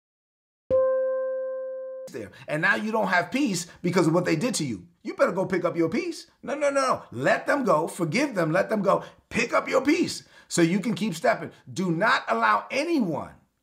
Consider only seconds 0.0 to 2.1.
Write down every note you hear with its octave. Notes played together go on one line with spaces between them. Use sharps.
C5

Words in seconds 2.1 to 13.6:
there. And now you don't have peace because of what they did to you. You better go pick up your peace. No, no, no. Let them go. Forgive them. Let them go. Pick up your peace so you can keep stepping. Do not allow anyone